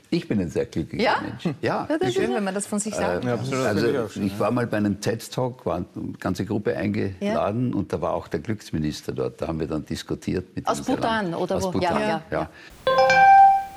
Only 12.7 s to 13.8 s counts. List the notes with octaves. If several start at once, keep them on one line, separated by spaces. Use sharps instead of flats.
C5
G5
G5